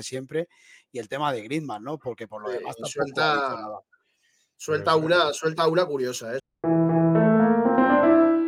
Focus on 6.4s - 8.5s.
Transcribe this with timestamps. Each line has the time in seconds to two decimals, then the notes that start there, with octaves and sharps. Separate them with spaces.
6.64 E3
6.89 E3
7.15 A3
7.39 A#3
7.65 C4
7.78 C4
7.90 D4
8.03 E4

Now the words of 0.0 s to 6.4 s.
siempre, y el tema de Griezmann, ¿no? Porque por lo Sí, demás suelta-. Suelta una, suelta una curiosa, ¿eh?